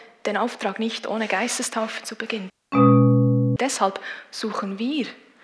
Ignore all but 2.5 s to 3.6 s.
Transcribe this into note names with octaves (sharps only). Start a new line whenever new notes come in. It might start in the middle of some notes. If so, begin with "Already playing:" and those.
B2 G#3 C#4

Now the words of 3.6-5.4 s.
Deshalb suchen wir